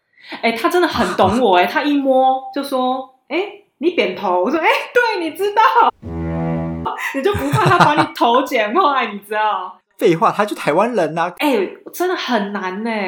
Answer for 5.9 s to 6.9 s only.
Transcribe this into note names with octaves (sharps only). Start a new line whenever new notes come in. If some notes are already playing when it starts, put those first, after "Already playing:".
E2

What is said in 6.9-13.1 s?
你就不怕他把你头剪坏，你知道？”废话，他就台湾人呐、哎、真的很难呢，